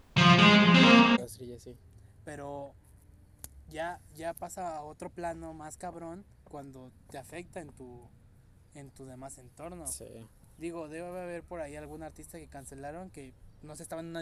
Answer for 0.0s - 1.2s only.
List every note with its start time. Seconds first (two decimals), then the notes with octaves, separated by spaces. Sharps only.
0.17 F3
0.39 G#3
0.75 C4
0.83 A#3